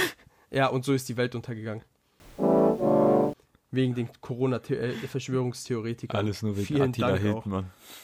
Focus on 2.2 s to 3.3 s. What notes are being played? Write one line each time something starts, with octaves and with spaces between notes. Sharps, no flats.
E3 G3 A3 B3 C#4 A4
B2 D3 G3 A3 F4 C#5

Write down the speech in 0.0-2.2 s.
Ja, und so ist die Welt untergegangen.